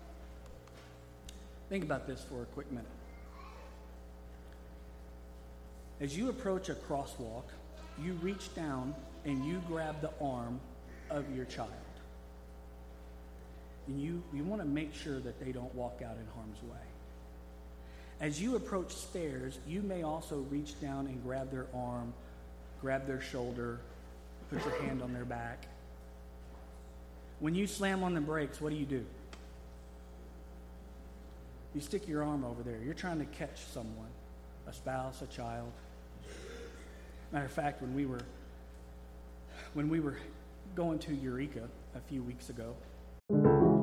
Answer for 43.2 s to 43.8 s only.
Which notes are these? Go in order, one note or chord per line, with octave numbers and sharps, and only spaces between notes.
D3 G#3
C#2 A4
C#3 E3 G#3 F#4